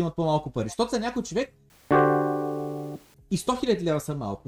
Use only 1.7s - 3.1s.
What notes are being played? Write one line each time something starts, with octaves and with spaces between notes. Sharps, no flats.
D3 F#4 G4 C5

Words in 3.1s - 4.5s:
и 100 000 лева са малко.